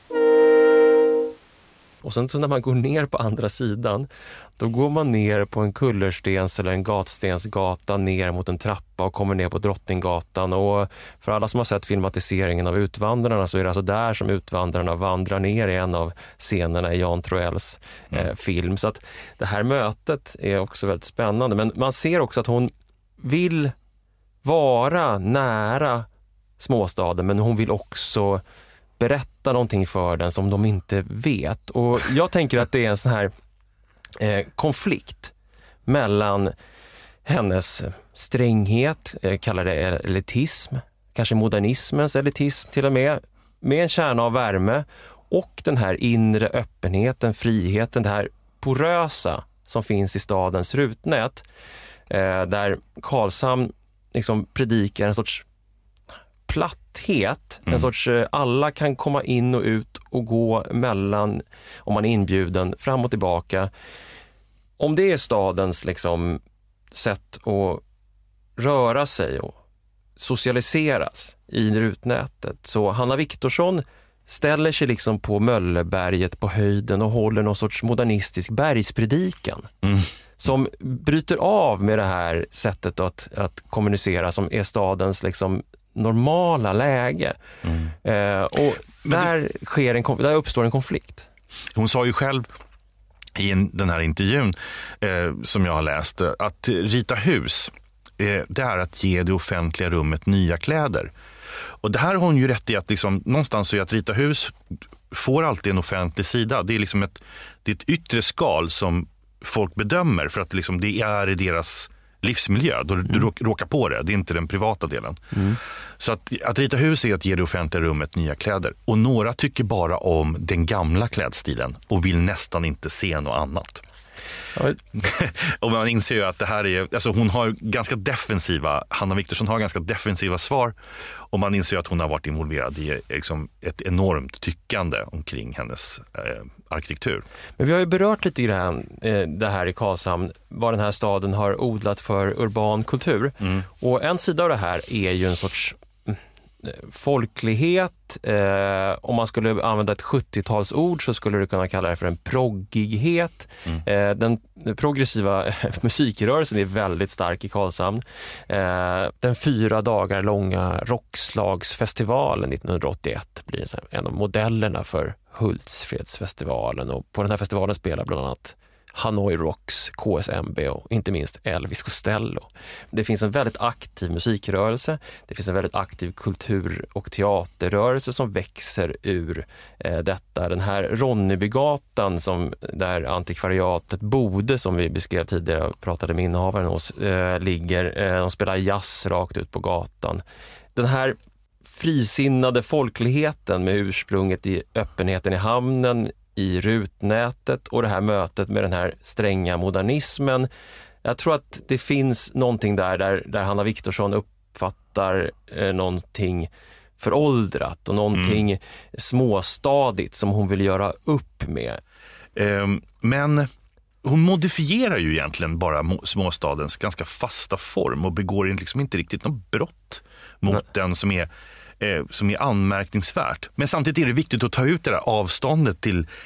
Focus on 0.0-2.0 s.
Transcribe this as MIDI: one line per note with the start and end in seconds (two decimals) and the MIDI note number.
0.13 1.30 60
0.13 1.30 63
0.13 1.30 70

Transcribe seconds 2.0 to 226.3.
och sen så när man går ner på andra sidan, då går man ner på en kullerstens eller en gatstensgata ner mot en trappa och kommer ner på Drottninggatan. Och för alla som har sett filmatiseringen av Utvandrarna så är det alltså där som Utvandrarna vandrar ner i en av scenerna i Jan Troells eh, film. Så att det här mötet är också väldigt spännande. Men man ser också att hon vill vara nära småstaden, men hon vill också berätta någonting för den som de inte vet. Och jag tänker att det är en sån här eh, konflikt mellan hennes stränghet, eh, kallar det elitism, kanske modernismens elitism till och med, med en kärna av värme och den här inre öppenheten, friheten, det här porösa som finns i stadens rutnät, där Karlshamn liksom predikar en sorts platthet, en sorts eh, alla kan komma in och ut och gå mellan, om man är inbjuden, fram och tillbaka. Om det är stadens liksom sätt att röra sig och socialiseras i rutnätet. Så Hanna Viktorsson ställer sig liksom på Mölleberget på höjden och håller någon sorts modernistisk bergspredikan. Som bryter av med det här sättet att, att kommunicera som är stadens liksom normala läge. Eh, och där, sker en, där uppstår en konflikt. Hon sa ju själv i en, den här intervjun eh, som jag har läst eh, att rita hus, eh, det är att ge det offentliga rummet nya kläder. Och det här har hon ju rätt i att liksom, någonstans så är att rita hus får alltid en offentlig sida. Det är liksom ett, det är ett yttre skal som folk bedömer för att liksom, det är i deras livsmiljö. Då du råk- råkar på det, det är inte den privata delen. Så att, att rita hus är att ge det offentliga rummet nya kläder. Och några tycker bara om den gamla klädstilen och vill nästan inte se något annat. Och man inser ju att det här är, alltså hon har ganska defensiva, Hanna Viktorsson har ganska defensiva svar. Och man inser ju att hon har varit involverad i liksom ett enormt tyckande omkring hennes eh, arkitektur. Men vi har ju berört lite grann eh, det här i Karlshamn, vad den här staden har odlat för urban kultur. Och en sida av det här är ju en sorts mm, folklighet. Eh, om man skulle använda ett 70-talsord så skulle du kunna kalla det för en proggighet. Eh, den progressiva musikrörelsen är väldigt stark i Karlshamn. Eh, den fyra dagar långa Rockslagsfestivalen 1981 blir en av modellerna för Hultsfredsfestivalen och på den här festivalen spelar bland annat Hanoi Rocks, KSMB och inte minst Elvis Costello. Det finns en väldigt aktiv musikrörelse. Det finns en väldigt aktiv kultur och teaterrörelse som växer ur eh, detta. Den här Ronnebygatan som där antikvariatet Bode som vi beskrev tidigare och pratade med innehavaren hos, eh, ligger. Eh, de spelar jazz rakt ut på gatan. Den här frisinnade folkligheten med ursprunget i öppenheten i hamnen, i rutnätet och det här mötet med den här stränga modernismen. Jag tror att det finns någonting där, där, där Hanna Viktorsson uppfattar eh, någonting föråldrat och någonting småstadigt som hon vill göra upp med. Ehm, men hon modifierar ju egentligen bara må- småstadens ganska fasta form och begår liksom inte riktigt något brott mot den som är, eh, som är anmärkningsvärt. Men samtidigt är det viktigt att ta ut det där avståndet till